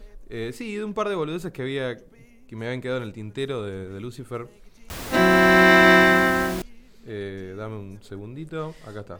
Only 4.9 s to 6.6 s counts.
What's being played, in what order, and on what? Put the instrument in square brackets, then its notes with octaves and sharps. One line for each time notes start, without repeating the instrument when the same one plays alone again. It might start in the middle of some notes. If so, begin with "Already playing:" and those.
[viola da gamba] F#3 E4 [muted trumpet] C4